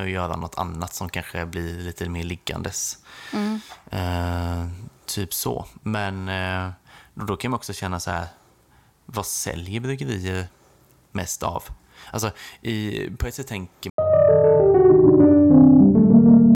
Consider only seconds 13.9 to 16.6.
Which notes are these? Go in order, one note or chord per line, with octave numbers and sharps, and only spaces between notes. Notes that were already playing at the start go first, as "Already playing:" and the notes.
F#2 D#5
D5
D#3 A4
A4
D2 G4
F#4
C3 D#3 D#4
D4
F#2 D4
D#3 C4
D#2 G3
A3
D#3 A#3
A#3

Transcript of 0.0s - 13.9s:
att göra något annat som kanske blir lite mer liggandes. Eh, typ så. Men eh, då, kan man också känna så här, vad säljer bryggerier mest av? Alltså, i, på ett sätt tänker